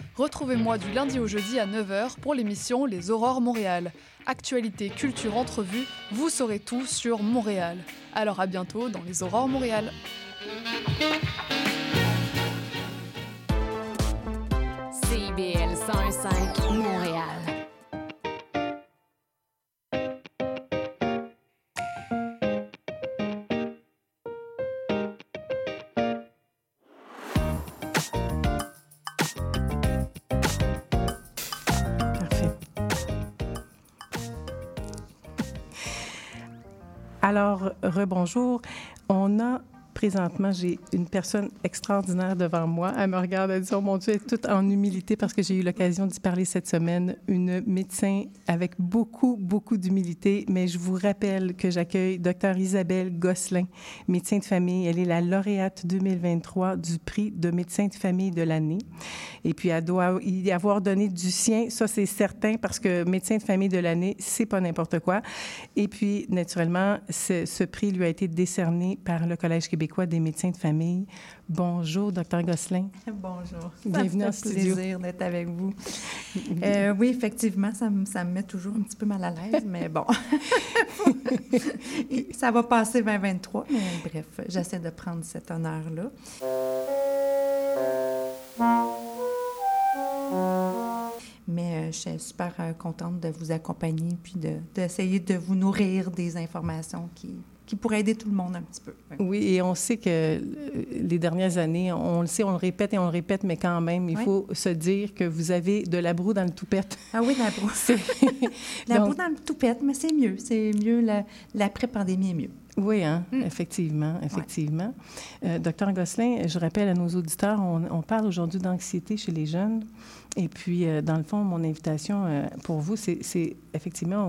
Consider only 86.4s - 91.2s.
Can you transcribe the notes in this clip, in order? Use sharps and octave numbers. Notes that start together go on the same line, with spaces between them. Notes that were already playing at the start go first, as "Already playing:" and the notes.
C3
C#4
C3
A#2 A#3
B4
G5
C#4
F#3
A#3